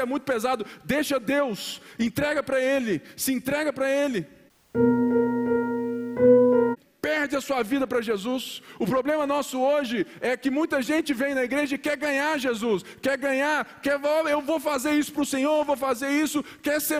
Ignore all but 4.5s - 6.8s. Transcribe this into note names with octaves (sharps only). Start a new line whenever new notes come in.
B2 A#4
A#4
A#4
B2 B4
A#4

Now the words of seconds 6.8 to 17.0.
perde a sua vida para Jesus. O problema nosso hoje é que muita gente vem na igreja e quer ganhar Jesus, quer ganhar, quer, eu vou fazer isso para o Senhor, vou fazer isso, quer ser